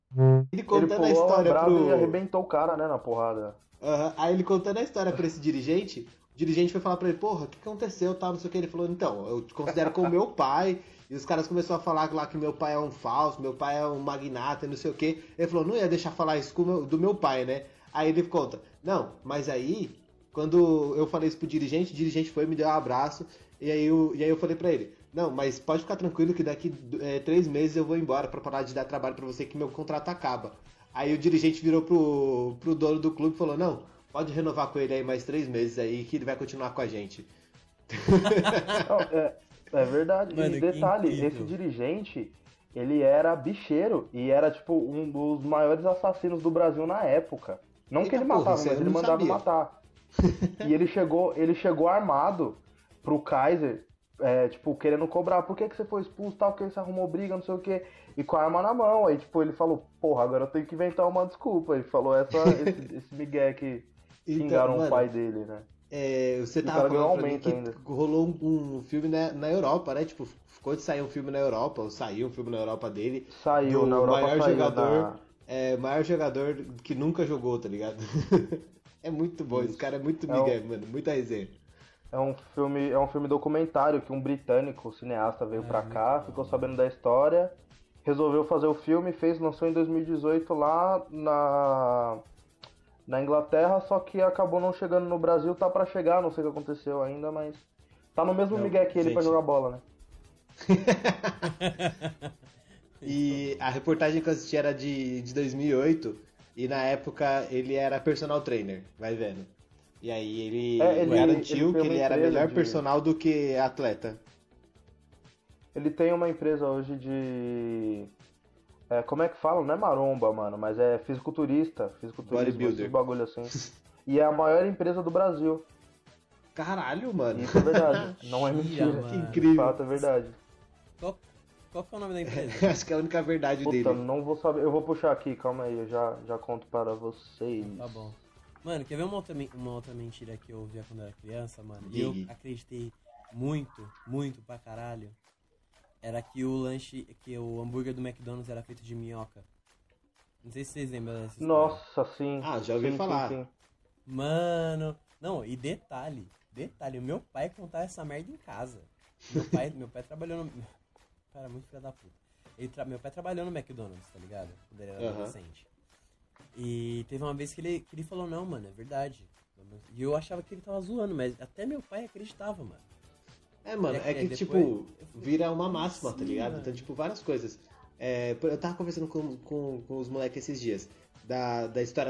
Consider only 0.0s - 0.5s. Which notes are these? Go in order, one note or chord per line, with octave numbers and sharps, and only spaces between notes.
C3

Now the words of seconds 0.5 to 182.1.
Ele contando a pulou a história pro. e arrebentou o cara, né, na porrada. Aham, Aí ele contando a história pra esse dirigente, dirigente foi falar pra ele, porra, o que aconteceu, tal, não sei o que. Ele falou, então, eu te considero como meu pai. E os caras começaram a falar lá que meu pai é um falso, meu pai é um magnata e não sei o que. Ele falou, não ia deixar falar isso do meu pai, né? Aí ele conta, não, mas aí, quando eu falei isso pro dirigente, o dirigente foi me deu um abraço. E aí eu, e aí eu falei pra ele, não, mas pode ficar tranquilo que daqui é, três meses eu vou embora pra parar de dar trabalho pra você que meu contrato acaba. Aí o dirigente virou pro, pro dono do clube e falou, não, pode renovar com ele aí mais três meses aí que ele vai continuar com a gente. Não, é, é verdade. Mano, e detalhe, esse dirigente, ele era bicheiro e era, tipo, um dos maiores assassinos do Brasil na época. Não Eita que ele porra, matava, mas ele mandava sabia. matar. e ele chegou, ele chegou armado pro Kaiser, é, tipo, querendo cobrar, por que, que você foi expulso, tal, que você arrumou briga, não sei o que, e com a arma na mão. Aí, tipo, ele falou, porra, agora eu tenho que inventar uma desculpa. Ele falou essa, esse, esse migué que Então, xingaram mano, o pai dele, né? É, você o tava falando aumento que ainda. rolou um, um filme na, na Europa, né? Tipo, ficou de sair um filme na Europa, ou saiu um filme na Europa dele. Saiu, na Europa maior saiu, jogador, na- é, maior jogador que nunca jogou, tá ligado? é muito bom, esse Isso. cara é muito É um- migué, mano, muita resenha. É um filme, é um filme documentário que um britânico, cineasta, veio pra cá, ficou sabendo da história, resolveu fazer o filme, fez, lançou em 2018 lá na na Inglaterra, só que acabou não chegando no Brasil, tá pra chegar, não sei o que aconteceu ainda, mas tá no mesmo Não, migué que ele pra gente. jogar bola, né? E a reportagem que eu assisti era de, de 2008, e na época ele era personal trainer, vai vendo. E aí ele, É, ele- garantiu ele que ele era melhor de- personal do que atleta. Ele tem uma empresa hoje de é, como é que fala? Não é maromba, mano, mas é fisiculturista, Bodybuilder. esses bagulho assim. E é a maior empresa do Brasil. Caralho, mano. Isso é verdade. Não é Mentira. De Incrível. fato, é verdade. Qual, qual que é o nome da empresa? Acho que é a única verdade Puta, dele. não vou saber. Eu vou puxar aqui, calma aí, eu já, já conto para vocês. Tá bom. Mano, quer ver uma outra, uma outra mentira que eu ouvia quando eu era criança, mano? E eu acreditei muito, muito pra caralho. Era que o lanche, que o hambúrguer do McDonald's era feito de minhoca. Não sei se vocês lembram dessa história. Nossa, sim. Ah, já ouvi Sim, falar. Sim, sim. Mano, não, e detalhe, detalhe, o meu pai contava essa merda em casa. Meu pai, meu pai trabalhou no. Cara, muito filho da puta. Ele tra- Meu pai trabalhou no McDonald's, tá ligado? Quando ele era Aham. adolescente. E teve uma vez que ele, que ele falou, não, mano, é verdade. E eu achava que ele tava zoando, mas até meu pai acreditava, mano. É, mano, É, é que, é, tipo, vira uma máxima, tá Sim, ligado? mano. Então, tipo, várias coisas. É, eu tava conversando com, com, com os moleques esses dias, da, da história